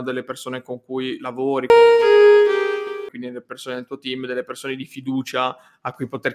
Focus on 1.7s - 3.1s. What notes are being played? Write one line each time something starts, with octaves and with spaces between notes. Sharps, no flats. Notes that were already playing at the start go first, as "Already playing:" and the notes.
Already playing: A#4
G#4
G4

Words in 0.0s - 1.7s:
delle persone con cui lavori,